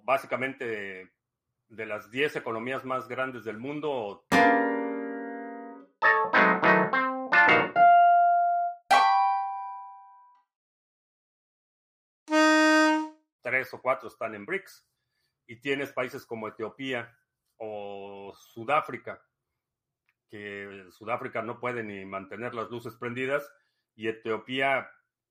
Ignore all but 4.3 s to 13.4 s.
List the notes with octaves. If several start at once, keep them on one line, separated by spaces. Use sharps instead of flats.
G3 A#3 C#4 D4 F4 G#4 B4
A4 C#5 D#5 A5
F#3 G#3 A3 B3 C4 D#4
D#3 E3 F#3 A3 D#4
C4
D4 F4 A5
A#1 G2 D#3 F#4 F5
F5
G5 B5 C#6
D#4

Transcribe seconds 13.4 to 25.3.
tres o cuatro están en BRICS. Y tienes países como Etiopía o Sudáfrica, que Sudáfrica no puede ni mantener las luces prendidas y Etiopía